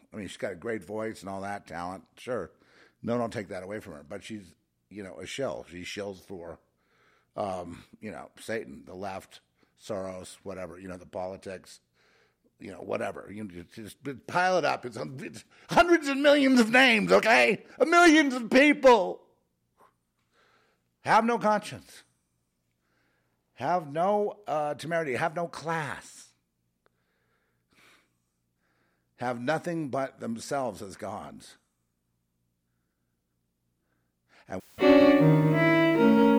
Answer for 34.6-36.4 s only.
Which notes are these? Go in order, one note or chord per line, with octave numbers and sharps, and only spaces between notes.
C#4 D4 F#4
D#3
E4
A3 C#4 A#4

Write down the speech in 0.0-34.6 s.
I mean, she's got a great voice and all that talent, sure. No, don't take that away from her. But she's, you know, a shell. She shills for, um, you know, Satan, the left, Soros, whatever, you know, the politics you know, whatever. You just pile it up. It's, it's hundreds and millions of names, okay? Millions of people. Have no conscience. Have no uh, temerity. Have no class. Have nothing but themselves as gods. And